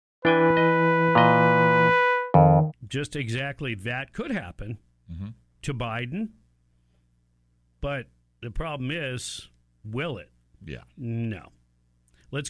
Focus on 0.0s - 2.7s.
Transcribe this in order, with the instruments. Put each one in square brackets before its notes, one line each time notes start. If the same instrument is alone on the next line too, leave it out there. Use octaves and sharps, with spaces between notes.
[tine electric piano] E3 [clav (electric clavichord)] D4 G5 G#5 [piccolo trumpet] B4
[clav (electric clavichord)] D#5
A#2 D#5
[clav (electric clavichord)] F2 [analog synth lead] D#3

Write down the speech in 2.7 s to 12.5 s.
just exactly that could happen to Biden. But the problem is, will it? Yeah. No. Let's